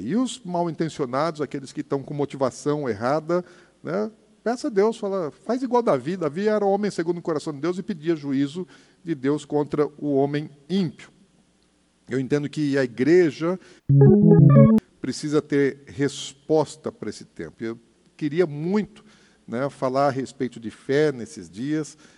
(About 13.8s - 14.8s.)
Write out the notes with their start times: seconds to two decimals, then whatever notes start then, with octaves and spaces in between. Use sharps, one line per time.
13.89 C#3
14.01 G#4
14.06 G#3 F#4
14.22 E3
14.31 G#4
14.38 C#3
14.50 D5
14.55 A3 C#5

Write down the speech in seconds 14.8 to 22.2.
precisa ter resposta para esse tempo. Eu queria muito né, falar a respeito de fé nesses dias.